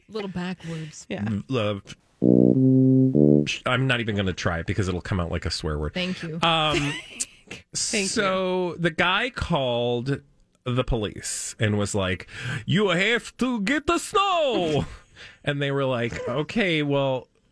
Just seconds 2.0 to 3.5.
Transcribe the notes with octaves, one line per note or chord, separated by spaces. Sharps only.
B1
C3
D2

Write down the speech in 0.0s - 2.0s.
A little backwards. Yeah. Uh,